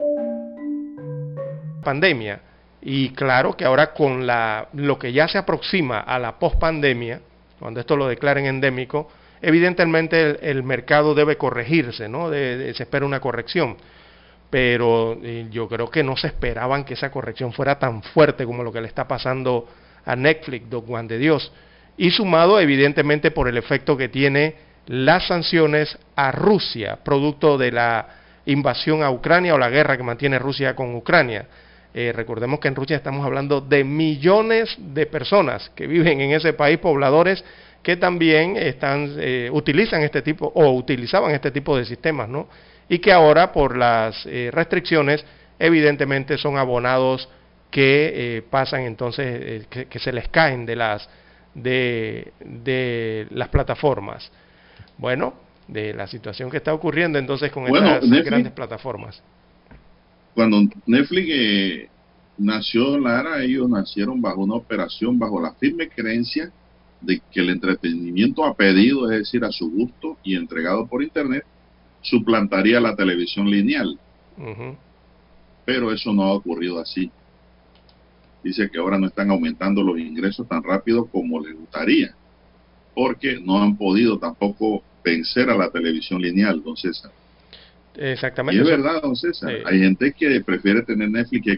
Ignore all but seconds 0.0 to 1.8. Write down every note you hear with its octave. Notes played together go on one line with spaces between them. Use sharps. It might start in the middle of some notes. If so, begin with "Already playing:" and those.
Already playing: D4 D5
A#3
D4
D3
D#3